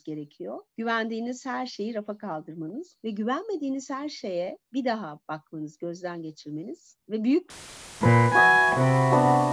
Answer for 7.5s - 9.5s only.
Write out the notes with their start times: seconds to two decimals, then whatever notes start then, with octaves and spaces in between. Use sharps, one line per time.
8.03 A#2 B4
8.35 F#4 E5 G#5 D#6
8.76 C3 F#5 B5
9.11 B3 D4 F#4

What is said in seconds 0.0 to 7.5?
gerekiyor. Güvendiğiniz her şeyi rafa kaldırmanız ve güvenmediğiniz her şeye bir daha bakmanız, gözden geçirmeniz ve büyük